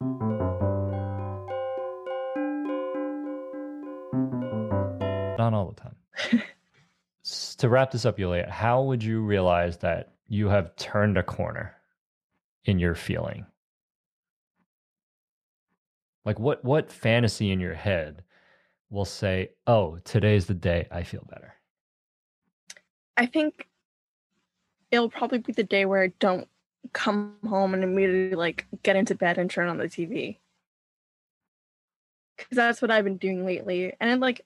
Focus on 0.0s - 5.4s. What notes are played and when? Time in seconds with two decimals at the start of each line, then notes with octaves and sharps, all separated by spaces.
0.01 C3 F#4
0.20 A2
0.30 C5 G5
0.40 F#2
0.60 G2 F#4
0.89 C5 G5
1.19 F#4
1.48 C5 G5
1.77 F#4
2.07 C5 G5
2.36 D4
2.65 F#4 C5
2.95 D4
3.24 F#4 C5
3.53 D4
3.83 F#4 C5
4.12 C3 D4
4.32 B2
4.42 F#4 C5
4.51 A2
4.71 G2 C4
5.00 G2 F#4 B4 E5 A5